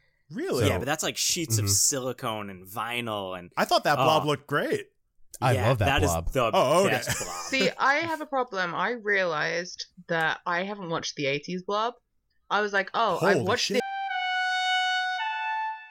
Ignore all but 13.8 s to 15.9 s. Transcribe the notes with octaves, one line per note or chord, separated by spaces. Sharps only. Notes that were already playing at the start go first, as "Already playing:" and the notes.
Already playing: G5
F#5
A5